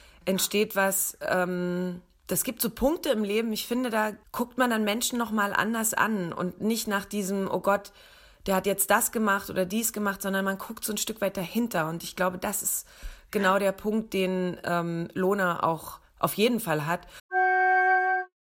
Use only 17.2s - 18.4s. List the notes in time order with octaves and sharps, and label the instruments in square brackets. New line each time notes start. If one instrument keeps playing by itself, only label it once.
[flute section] F#4 F#5 C#6 G6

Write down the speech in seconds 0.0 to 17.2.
entsteht was. Ähm, das gibt so Punkte im Leben. Ich finde, da guckt man dann Menschen noch mal anders an und nicht nach diesem, oh Gott, der hat jetzt das gemacht oder dies gemacht, sondern man guckt so ein Stück weit dahinter. Und ich glaube, das ist genau der Punkt, den ähm, Lona auch auf jeden Fall hat.